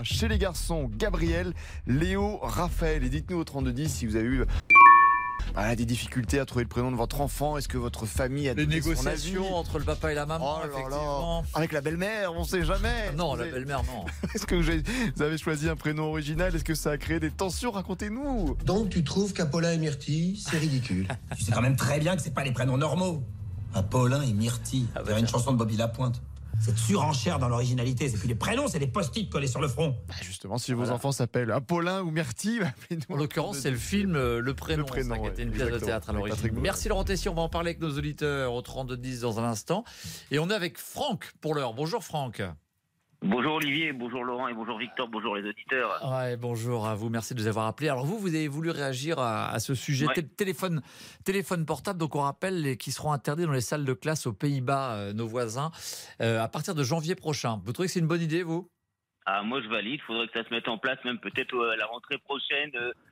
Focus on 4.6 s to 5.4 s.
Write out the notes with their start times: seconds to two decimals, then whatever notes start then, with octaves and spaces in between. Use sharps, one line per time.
4.70 D7
4.75 C#6
4.81 B5
4.86 A6